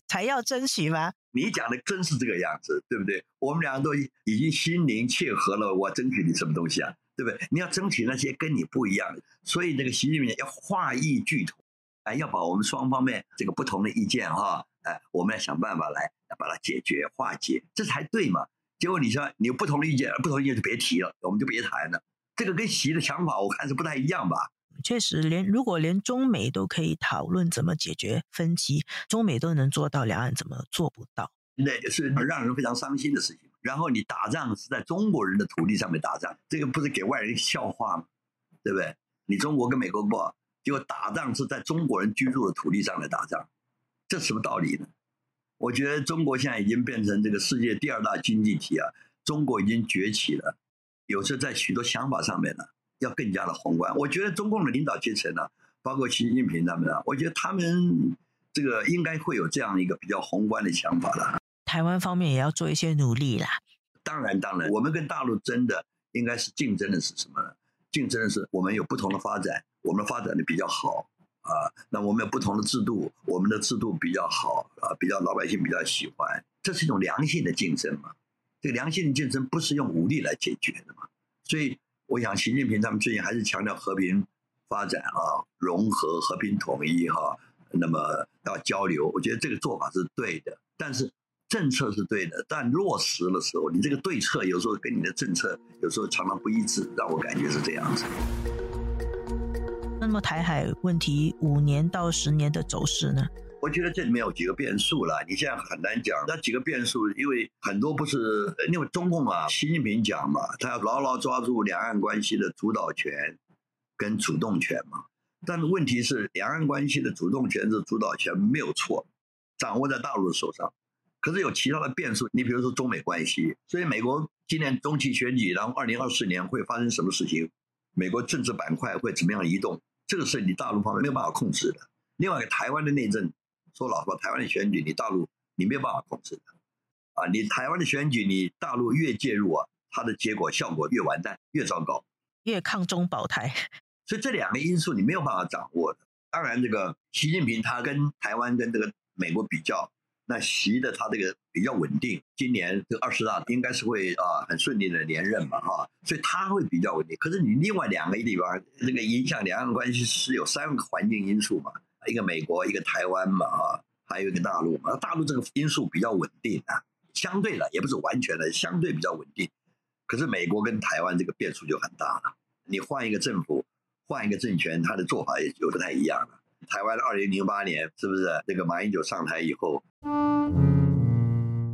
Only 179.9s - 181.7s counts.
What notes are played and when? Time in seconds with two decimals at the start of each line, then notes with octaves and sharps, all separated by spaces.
180.06 D4
180.51 F2 C#3
180.95 A#2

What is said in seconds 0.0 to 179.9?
才要争取吗？你讲的真是这个样子，对不对？我们两个都已经心灵契合了，我争取你什么东西啊？对不对？你要争取那些跟你不一样的，所以那个习近平要化异聚同，哎，要把我们双方面这个不同的意见哈，哎，我们要想办法来把它解决化解，这才对嘛。结果你说你有不同的意见，不同意见就别提了，我们就别谈了。这个跟习的想法，我看是不太一样吧。确实，连如果连中美都可以讨论怎么解决分歧，中美都能做到，两岸怎么做不到？那也是让人非常伤心的事情。然后你打仗是在中国人的土地上面打仗，这个不是给外人笑话吗？对不对？你中国跟美国不，结果打仗是在中国人居住的土地上来打仗，这什么道理呢？我觉得中国现在已经变成这个世界第二大经济体啊，中国已经崛起了。有时候在许多想法上面呢，要更加的宏观。我觉得中共的领导阶层呢，包括习近平他们啊，我觉得他们这个应该会有这样一个比较宏观的想法了。台湾方面也要做一些努力啦。当然，当然，我们跟大陆争的应该是竞争的是什么呢？竞争的是我们有不同的发展，我们发展的比较好啊。那我们有不同的制度，我们的制度比较好啊，比较老百姓比较喜欢，这是一种良性的竞争嘛。这个良性的竞争不是用武力来解决的嘛？所以我想，习近平他们最近还是强调和平发展啊，融合、和平统一哈。那么要交流，我觉得这个做法是对的。但是政策是对的，但落实的时候，你这个对策有时候跟你的政策有时候常常不一致，让我感觉是这样子。那么台海问题五年到十年的走势呢？我觉得这里面有几个变数了，你现在很难讲。那几个变数，因为很多不是因为中共啊，习近平讲嘛，他要牢牢抓住两岸关系的主导权跟主动权嘛。但是问题是，两岸关系的主动权是主导权没有错，掌握在大陆的手上。可是有其他的变数，你比如说中美关系，所以美国今年中期选举，然后二零二四年会发生什么事情？美国政治板块会怎么样移动？这个是你大陆方面没有办法控制的。另外台湾的内政，说老实话，台湾的选举你大陆你没有办法控制的。啊，你台湾的选举你大陆越介入啊，它的结果效果越完蛋，越糟糕，越抗中保台。所以这两个因素你没有办法掌握的。当然，这个习近平他跟台湾跟这个美国比较。那习的他这个比较稳定，今年这二十大应该是会啊很顺利的连任嘛哈，所以他会比较稳定。可是你另外两个地方，这个影响两岸关系是有三个环境因素嘛，一个美国，一个台湾嘛哈，还有一个大陆嘛。大陆这个因素比较稳定啊，相对的也不是完全的，相对比较稳定。可是美国跟台湾这个变数就很大了，你换一个政府，换一个政权，他的做法也就不太一样了。台湾的二零零八年是不是这个马英九上台以后？